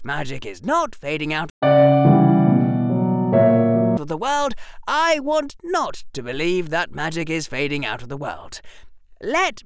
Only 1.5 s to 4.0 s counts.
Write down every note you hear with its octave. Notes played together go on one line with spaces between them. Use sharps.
C#3 D5 F#5
E3 G3
B2
F#3
A#2 C#5 E5
F#3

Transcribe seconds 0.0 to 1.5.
magic is not fading out